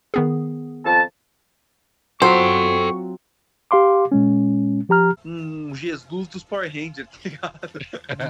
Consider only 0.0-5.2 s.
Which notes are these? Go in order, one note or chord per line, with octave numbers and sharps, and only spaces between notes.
D#3 B3 G#4
F2 A5
F#3 C4 F4 A4 C5 G5 C#6
G4 F5 C6 D6
A#2 G#3 C#4
F3 G4 A#5 F6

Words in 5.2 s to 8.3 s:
Um Jesus dos Power Rangers, tá ligado?